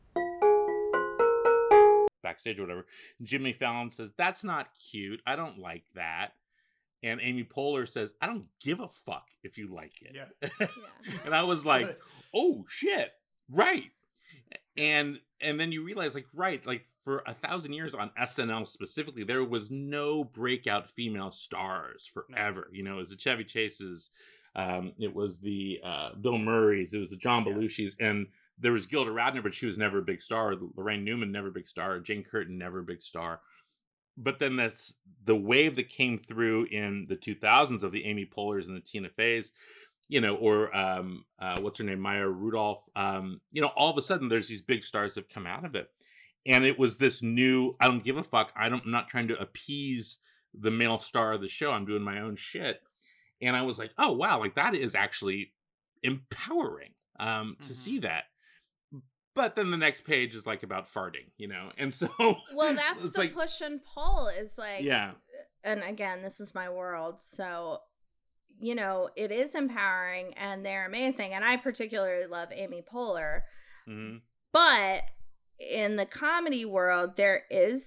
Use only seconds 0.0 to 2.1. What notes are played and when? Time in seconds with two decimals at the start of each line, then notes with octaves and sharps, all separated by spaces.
0.16 F4 F5
0.42 G#4 C5 G#5
0.68 F4
0.93 F4 C5 C6
1.19 A#4 C5 A#5
1.45 A#4 C5 A#5
1.71 F4 G#4 G#5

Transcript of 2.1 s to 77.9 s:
backstage or whatever. Jimmy Fallon says that's not cute. I don't like that. And Amy Poehler says, "I don't give a fuck if you like it." Yeah. Yeah. and I was like, "Oh shit, right." And and then you realize, like, right, like for a thousand years on SNL specifically, there was no breakout female stars forever. You know, it was the Chevy Chases, um, it was the uh, Bill Murray's, it was the John Yeah. Belushi's, and there was Gilda Radner, but she was never a big star. Laraine Newman, never a big star. Jane Curtin, never a big star. But then that's the wave that came through in the 2000s of the Amy Poehlers and the Tina Feys, you know, or um, uh, what's her name, Maya Rudolph. Um, you know, all of a sudden there's these big stars that have come out of it, and it was this new. I don't give a fuck. I don't. I'm not trying to appease the male star of the show. I'm doing my own shit, and I was like, oh wow, like that is actually empowering um, to Mhm. see that. But then the next page is like about farting, you know, and so Well, that's it's the like push and pull is like yeah, and again, this is my world. So, you know, it is empowering and they're amazing. And I particularly love Amy Poehler. hmm But in the comedy world, there is